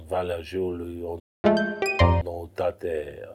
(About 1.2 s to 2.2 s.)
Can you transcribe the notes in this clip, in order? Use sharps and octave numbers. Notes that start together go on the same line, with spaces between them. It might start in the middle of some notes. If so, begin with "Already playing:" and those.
F3 G#3 A3
G6
G4 D#7
F2 D5 A#5 C6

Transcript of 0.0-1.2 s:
Valea Jiului o